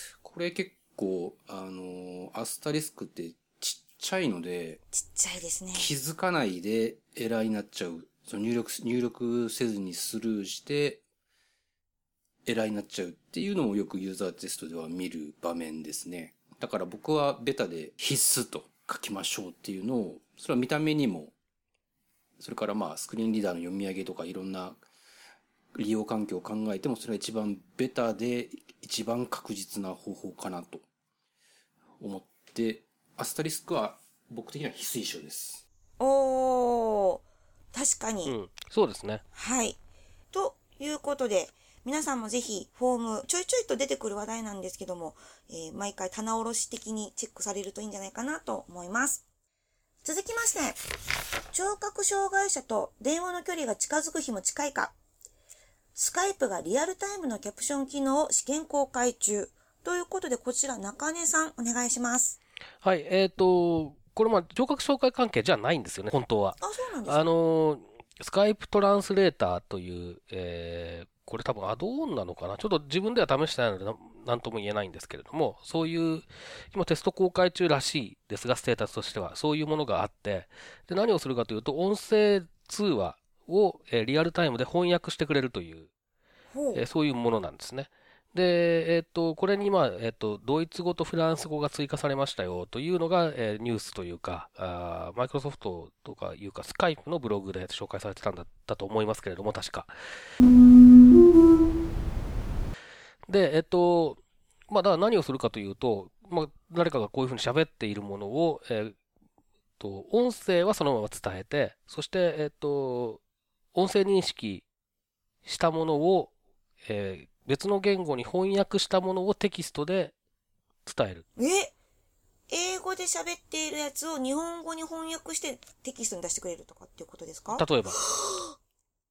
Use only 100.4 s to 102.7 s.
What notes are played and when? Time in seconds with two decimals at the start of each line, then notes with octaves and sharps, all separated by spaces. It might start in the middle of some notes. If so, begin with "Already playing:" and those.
Already playing: B3
101.13 F4
101.33 E4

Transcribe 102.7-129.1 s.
で、えっ、と、まあ、だから何をするかというと、まあ、誰かがこういうふうに喋っているものを、えーと、音声はそのまま伝えて、そして、えっ、と、音声認識したものを、えー別の言語に翻訳したものをテキストで伝える。え英語で喋っているやつを日本語に翻訳してテキストに出してくれるとかっていうことですか？例えば。